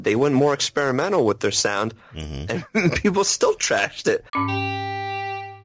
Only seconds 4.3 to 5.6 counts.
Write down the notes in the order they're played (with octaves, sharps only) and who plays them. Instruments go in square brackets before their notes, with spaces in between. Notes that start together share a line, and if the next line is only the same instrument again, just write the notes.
[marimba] G#2 C#4 D6
[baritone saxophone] G4